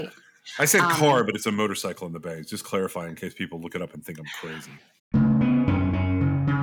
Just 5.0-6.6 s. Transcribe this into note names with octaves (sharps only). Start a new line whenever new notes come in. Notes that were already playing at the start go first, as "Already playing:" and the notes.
C#3 A3
C#3 B3
F#2 C#4
F#2 C#4
C#3
C#3